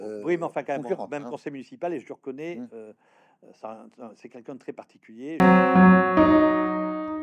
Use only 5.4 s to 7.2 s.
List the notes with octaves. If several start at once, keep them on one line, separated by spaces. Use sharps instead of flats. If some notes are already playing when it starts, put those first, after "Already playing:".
Already playing: F#3 C4
F#3
D#4